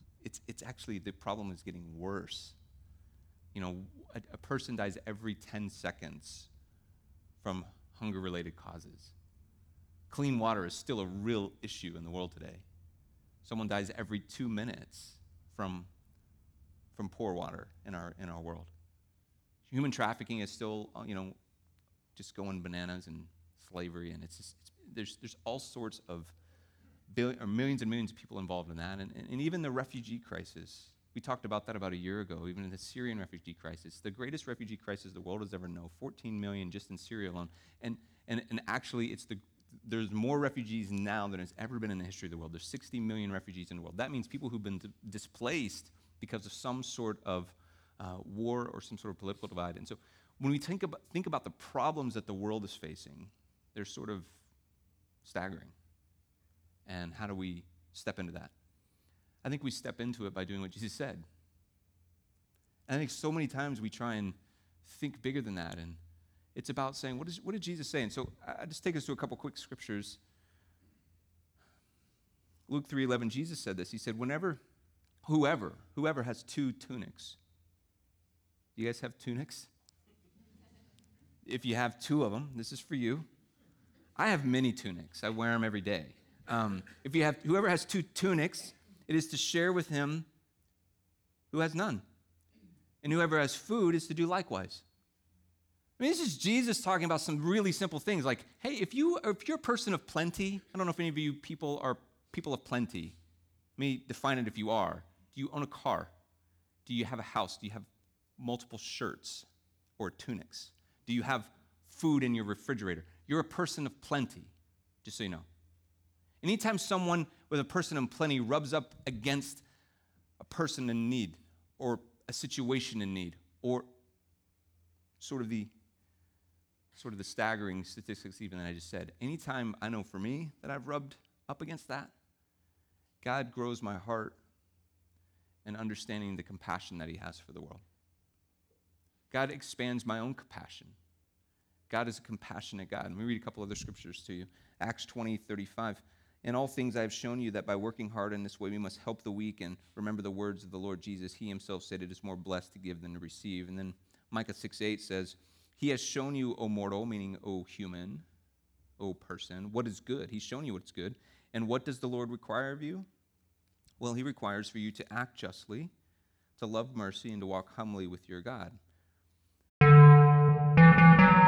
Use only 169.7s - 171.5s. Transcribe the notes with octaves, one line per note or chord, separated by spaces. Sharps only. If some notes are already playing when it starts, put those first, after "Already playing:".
D3
E3
E3
F#3